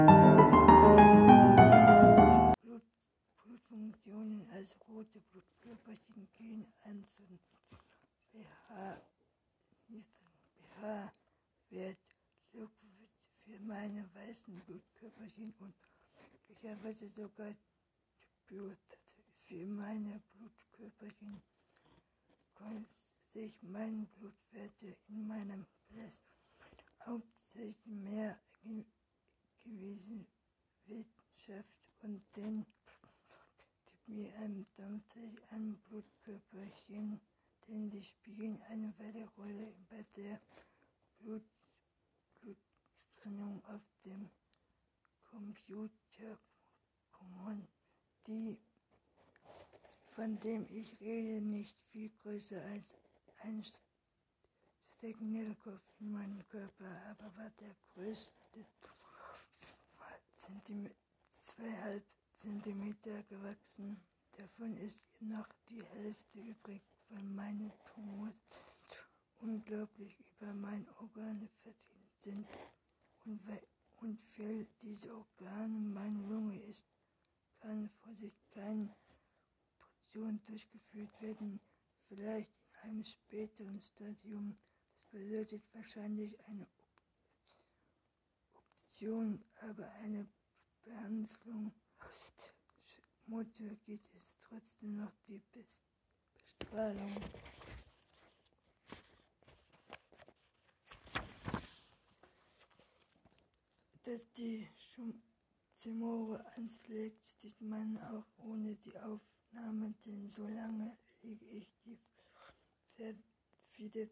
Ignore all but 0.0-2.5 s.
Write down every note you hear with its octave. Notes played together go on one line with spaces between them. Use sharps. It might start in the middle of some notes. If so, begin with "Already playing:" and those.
Already playing: D#3
G2 A5
G1
D3 B5
D#2 C6
D#2 A#5
G#3
G#3 G#5
G#2
B2 G5
G3
A#1 F#5
A2 F5
G#3 F5
A#1
D#2 F#5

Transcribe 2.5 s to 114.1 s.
Blut, Blutfunktionen als rote Blutkörperchen gehen an zum BH, BH-Wert für meine weißen Blutkörperchen und möglicherweise sogar Blut für meine Blutkörperchen sich meine Blutwerte in meinem Blut hauptsächlich mehr gewesen Wissenschaft und den mir ein tatsächlich ein Blutkörperchen, denn sie spielen eine weitere Rolle bei der Blut, Bluttrennung auf dem Computer. Die von dem ich rede, nicht viel größer als ein Stecknirkopf in meinem Körper, aber war der größte zweieinhalb Zentimeter gewachsen. davon ist noch die Hälfte übrig, weil meine Tumors unglaublich über mein Organ verdient sind. Und, und weil diese Organe meine Lunge ist, kann Vorsicht keine Portion durchgeführt werden, vielleicht in einem späteren Stadium. Das bedeutet wahrscheinlich eine Option, aber eine Behandlung Mutter gibt es trotzdem noch die Bestrahlung. Dass die Zimore anschlägt, sieht man auch ohne die Aufnahme, denn so lange lege ich die wieder